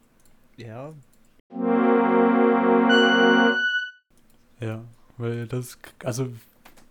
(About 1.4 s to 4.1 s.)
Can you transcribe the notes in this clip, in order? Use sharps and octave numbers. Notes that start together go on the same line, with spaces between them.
F#3 A#3 C4
F#6